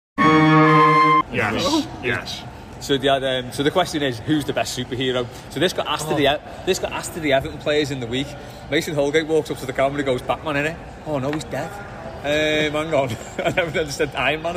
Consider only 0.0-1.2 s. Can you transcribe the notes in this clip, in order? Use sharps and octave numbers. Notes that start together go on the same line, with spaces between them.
D#3 C#6
C6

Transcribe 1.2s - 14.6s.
Yes, yes. So the um, so the question is, who's the best superhero? So this got asked to the this got asked to the Everton players in the week. Mason Holgate walks up to the camera and goes, "Batman in it." Oh no, he's dead. Um, hang on, I never understood Iron Man.